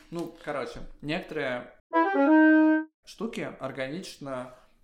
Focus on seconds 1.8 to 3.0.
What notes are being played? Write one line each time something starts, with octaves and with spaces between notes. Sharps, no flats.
E4
G4
C#4
D#4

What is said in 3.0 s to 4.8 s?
штуки органично